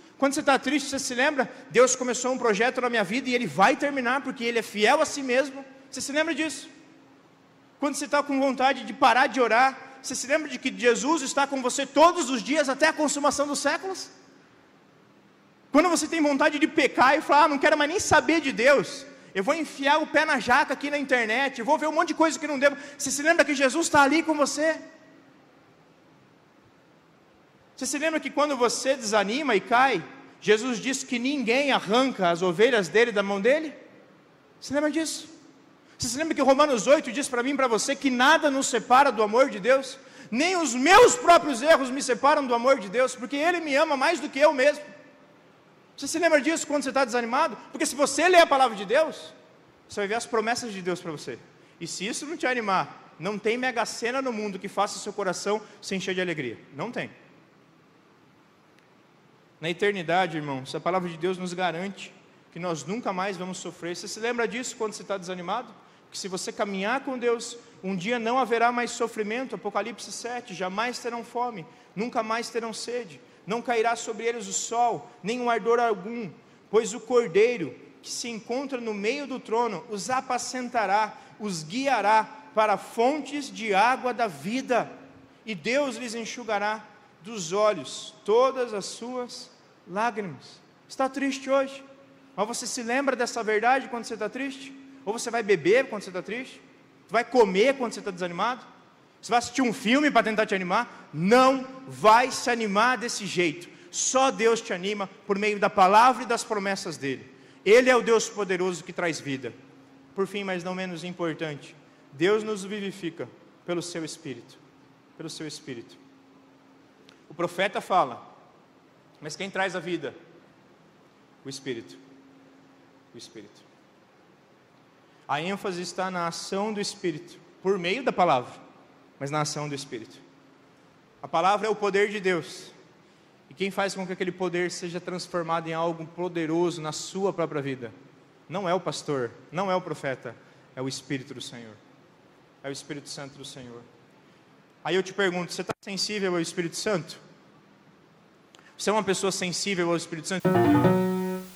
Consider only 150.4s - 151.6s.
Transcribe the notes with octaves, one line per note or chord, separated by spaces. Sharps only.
F#3
A#2
G2
B2
F#3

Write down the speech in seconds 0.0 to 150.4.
Quando você está triste, você se lembra? Deus começou um projeto na minha vida e Ele vai terminar, porque Ele é fiel a si mesmo. Você se lembra disso? Quando você está com vontade de parar de orar, você se lembra de que Jesus está com você todos os dias até a consumação dos séculos? Quando você tem vontade de pecar e falar, ah, não quero mais nem saber de Deus, eu vou enfiar o pé na jaca aqui na internet, eu vou ver um monte de coisa que não devo. Você se lembra que Jesus está ali com você? Você se lembra que quando você desanima e cai, Jesus disse que ninguém arranca as ovelhas dele da mão dele? Você lembra disso? Você se lembra que Romanos 8 diz para mim e para você que nada nos separa do amor de Deus? Nem os meus próprios erros me separam do amor de Deus, porque Ele me ama mais do que eu mesmo. Você se lembra disso quando você está desanimado? Porque se você ler a palavra de Deus, você vai ver as promessas de Deus para você. E se isso não te animar, não tem mega cena no mundo que faça seu coração se encher de alegria. Não tem. Na eternidade, irmãos, a palavra de Deus nos garante que nós nunca mais vamos sofrer. Você se lembra disso quando você está desanimado? Que se você caminhar com Deus, um dia não haverá mais sofrimento. Apocalipse 7, jamais terão fome, nunca mais terão sede não cairá sobre eles o sol, nem um ardor algum, pois o cordeiro que se encontra no meio do trono os apacentará, os guiará para fontes de água da vida, e Deus lhes enxugará dos olhos todas as suas lágrimas. Está triste hoje? Mas você se lembra dessa verdade quando você está triste? Ou você vai beber quando você está triste? Vai comer quando você está desanimado? Você vai assistir um filme para tentar te animar? Não vai se animar desse jeito. Só Deus te anima por meio da palavra e das promessas dele. Ele é o Deus poderoso que traz vida. Por fim, mas não menos importante, Deus nos vivifica pelo seu espírito. Pelo seu espírito. O profeta fala, mas quem traz a vida? O espírito. O espírito. A ênfase está na ação do espírito por meio da palavra mas na ação do Espírito. A palavra é o poder de Deus. E quem faz com que aquele poder seja transformado em algo poderoso na sua própria vida? Não é o pastor, não é o profeta, é o Espírito do Senhor. É o Espírito Santo do Senhor. Aí eu te pergunto: você está sensível ao Espírito Santo? Você é uma pessoa sensível ao Espírito Santo?